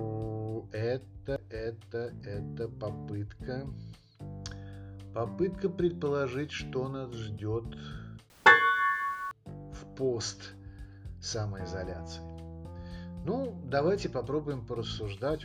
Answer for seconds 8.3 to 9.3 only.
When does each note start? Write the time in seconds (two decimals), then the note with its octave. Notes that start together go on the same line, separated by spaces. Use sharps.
8.46 C#6 F#6 G#6 A6 C7